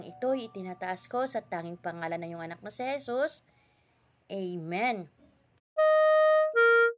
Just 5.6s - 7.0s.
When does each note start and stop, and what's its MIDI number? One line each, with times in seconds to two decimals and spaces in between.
5.78 6.47 75
6.56 6.86 70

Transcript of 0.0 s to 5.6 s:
ito itinataas ko sa tanging pangalan ng iyong anak na si Jesus. Amen.